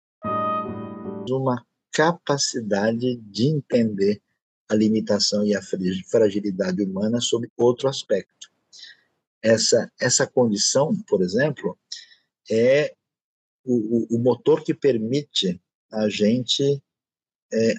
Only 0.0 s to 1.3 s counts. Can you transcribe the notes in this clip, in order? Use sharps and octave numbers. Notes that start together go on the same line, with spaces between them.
A2 G3 D4 F#4 D#5
A2 G3 D4 F#4
A2 G3 D4 F#4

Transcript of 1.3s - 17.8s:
uma capacidade de entender a limitação e a fragilidade humana sob outro aspecto. Essa, essa condição, por exemplo, é o, o, motor que permite a gente é,